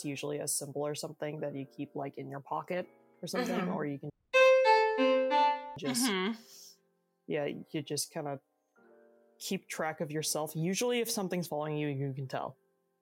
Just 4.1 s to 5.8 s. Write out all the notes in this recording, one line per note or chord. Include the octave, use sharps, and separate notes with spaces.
C5
A4
C4
D4